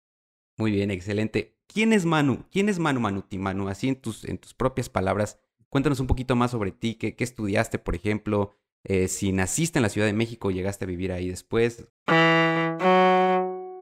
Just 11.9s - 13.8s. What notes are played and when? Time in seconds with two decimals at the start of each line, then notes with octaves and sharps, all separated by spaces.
12.09 E3
12.81 F#3